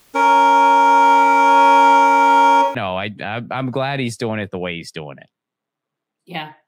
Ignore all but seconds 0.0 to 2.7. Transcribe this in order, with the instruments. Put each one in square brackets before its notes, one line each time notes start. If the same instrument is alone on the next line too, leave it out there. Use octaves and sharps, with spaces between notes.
[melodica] C#4 A#4